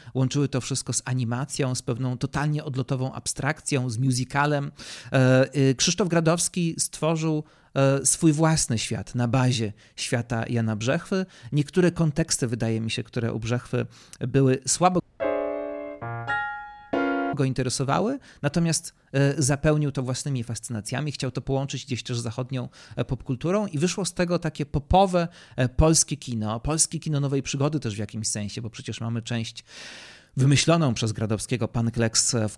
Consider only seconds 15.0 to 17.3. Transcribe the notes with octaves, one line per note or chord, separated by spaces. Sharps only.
D4 G#4 C5 C#5 E5
A#2
G#5 F6 G#6 A#6
C#4 F4 A#4 B4 F5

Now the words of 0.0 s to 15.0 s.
łączyły to wszystko z animacją, z pewną totalnie odlotową abstrakcją, z musicalem. Krzysztof Gradowski stworzył E, swój własny świat na bazie świata Jana Brzechwy. Niektóre konteksty, wydaje mi się, które u Brzechwy były, słabo